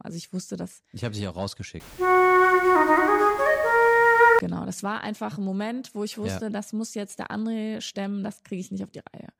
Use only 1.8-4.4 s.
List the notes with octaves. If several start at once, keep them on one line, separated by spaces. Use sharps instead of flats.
F#4
F#4
D#4
D#4
F#4
G#4
G#4
C#5
D#5
A#4